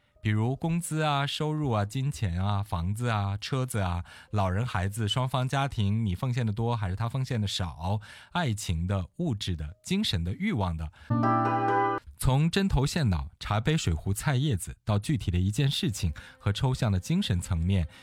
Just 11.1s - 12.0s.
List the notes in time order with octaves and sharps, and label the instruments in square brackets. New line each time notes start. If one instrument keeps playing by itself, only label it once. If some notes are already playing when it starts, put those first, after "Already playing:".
Already playing: [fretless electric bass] A#2 A#3 C#4 [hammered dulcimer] D4
[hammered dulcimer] E4 G4
G4 B4
G4 B4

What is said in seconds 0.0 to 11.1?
比如工资啊、收入啊、金钱啊、房子啊、车子啊、老人孩子双方家庭，你奉献的多还是他奉献的少？爱情的、物质的、精神的、欲望的，